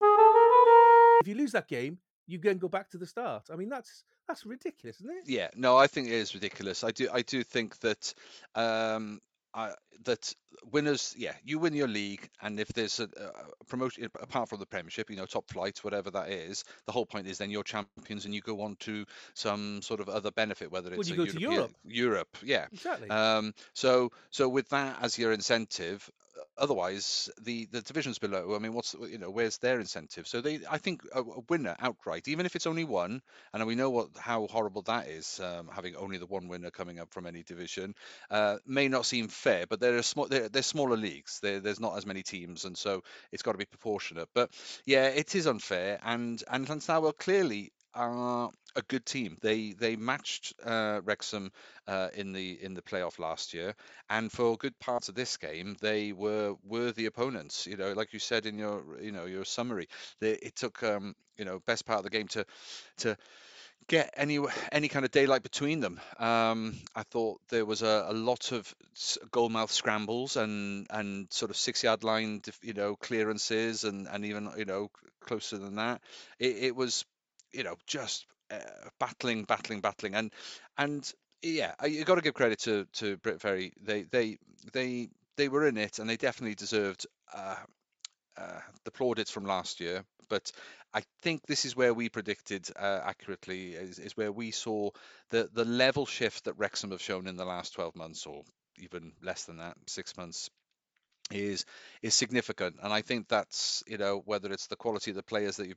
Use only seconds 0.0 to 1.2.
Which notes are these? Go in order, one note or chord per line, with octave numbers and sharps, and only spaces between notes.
G#4
A4
A#4
B4
A#4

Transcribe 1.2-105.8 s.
if you lose that game, you then go back to the start. I mean, that's that's ridiculous, isn't it? Yeah, no, I think it is ridiculous. I do I do think that um, I, that winners, yeah, you win your league, and if there's a, a, promotion apart from the Premiership, you know, top flight, whatever that is, the whole point is then you're champions and you go on to some sort of other benefit, whether it's well, you go Europe, to Europe. Europe, yeah, exactly. Um, so so with that as your incentive, otherwise the the divisions below i mean what's you know where's their incentive? So they i think a, a winner outright even if it's only one and we know what how horrible that is um, having only the one winner coming up from any division uh, may not seem fair but they're small they're, they're smaller leagues. They're, there's not as many teams and so it's got to be proportionate. But yeah it is unfair and and Llansawel clearly are a good team. They they matched uh, Wrexham uh, in the in the playoff last year, and for good parts of this game, they were worthy opponents. You know, like you said in your you know your summary, they, it took um, you know best part of the game to to get any any kind of daylight between them. Um, I thought there was a, a lot of goalmouth scrambles and and sort of six yard line you know clearances and and even you know closer than that. It, it was you know just uh, battling, battling, battling, and and yeah, you got to give credit to to Brit Ferry. They they they they were in it, and they definitely deserved. Uh, uh, the plaudits from last year, but I think this is where we predicted uh, accurately is, is, where we saw the the level shift that Wrexham have shown in the last 12 months, or even less than that, six months. Is is significant. And i think that's you know whether it's the quality of the players that you've